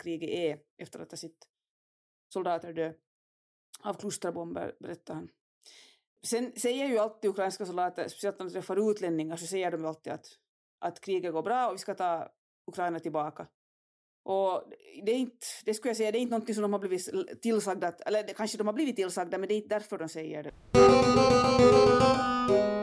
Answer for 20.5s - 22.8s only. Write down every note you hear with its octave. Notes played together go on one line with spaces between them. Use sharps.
B3 G4
C4
B3
G#4
C4 B4
B3
C4
B3 G#4
C4
B3
C4
B3
G#3 G4